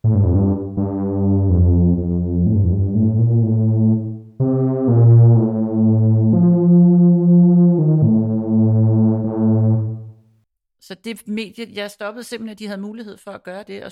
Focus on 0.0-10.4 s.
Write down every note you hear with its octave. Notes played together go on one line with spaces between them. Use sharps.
A2
G2
F2
G2
G2
F2
F2
A2
G2
F2
G2
A2
A#2
A2
C3
A#2
A2
F3
D#3
A2
A2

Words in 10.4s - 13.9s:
Så det medie, jeg stoppede simpelthen, at de havde mulighed for at gøre det, og